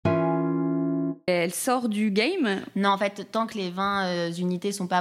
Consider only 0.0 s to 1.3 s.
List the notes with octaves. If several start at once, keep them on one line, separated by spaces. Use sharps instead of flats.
E3 C#4 F4 A#4 E5 G#5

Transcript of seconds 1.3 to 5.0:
elle, sort du game Non, en fait, tant que les 20 euh, unités sont pas